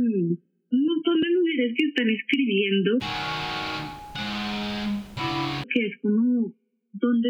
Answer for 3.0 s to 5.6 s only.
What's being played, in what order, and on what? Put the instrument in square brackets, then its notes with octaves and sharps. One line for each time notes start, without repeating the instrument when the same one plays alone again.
[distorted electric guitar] D#3 F#4 [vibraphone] G#5
[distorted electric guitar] G#3 F#5
[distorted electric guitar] C#3 F#4 [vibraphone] D4 E4 B5